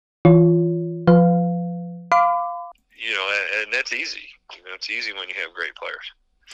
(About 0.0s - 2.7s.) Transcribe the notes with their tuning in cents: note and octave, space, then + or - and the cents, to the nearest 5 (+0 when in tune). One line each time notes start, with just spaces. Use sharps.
E3 +0 F4 +0 C#5 +25
F3 +0 B4 +25 F5 +0
F5 +0 B5 +45 D6 +0